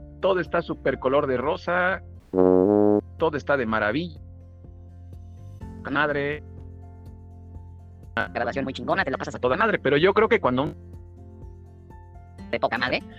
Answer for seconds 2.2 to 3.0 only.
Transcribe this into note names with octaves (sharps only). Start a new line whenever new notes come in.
F#2
G#2